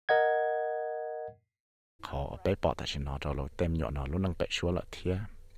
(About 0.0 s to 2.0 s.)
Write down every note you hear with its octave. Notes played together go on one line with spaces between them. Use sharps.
A#4 D#5 F#5 G#6